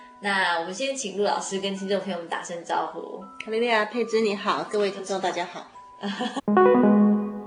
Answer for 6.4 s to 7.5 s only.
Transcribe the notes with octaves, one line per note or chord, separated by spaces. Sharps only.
G#3
F#4
B4
B3
G#3